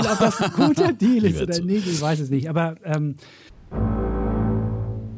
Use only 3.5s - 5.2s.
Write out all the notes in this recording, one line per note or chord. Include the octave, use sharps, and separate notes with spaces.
A1 G2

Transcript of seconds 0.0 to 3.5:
Deal, ob das ein guter Deal ist oder nicht, ich weiß es nicht. Aber ähm,